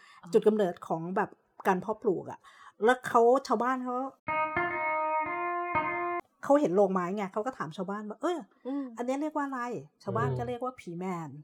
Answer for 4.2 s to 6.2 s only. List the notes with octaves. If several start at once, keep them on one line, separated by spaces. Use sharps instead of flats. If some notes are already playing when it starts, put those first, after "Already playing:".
D#4
F4
D#4
F4
D#4
F4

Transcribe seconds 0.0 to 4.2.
จุดกำเนิดของแบบการเพาะปลูกอะแล้วเขาชาวบ้านเขา